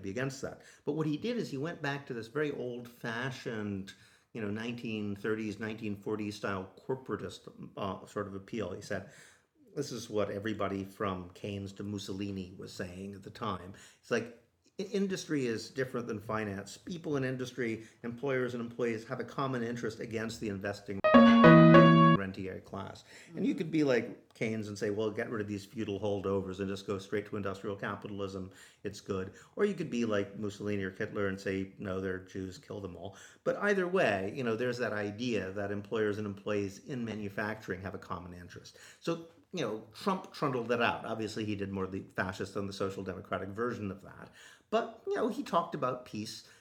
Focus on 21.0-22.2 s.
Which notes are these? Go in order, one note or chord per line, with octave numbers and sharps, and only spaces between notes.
D#5
A#3 C#5
E3 B4 D#5
E4 C#5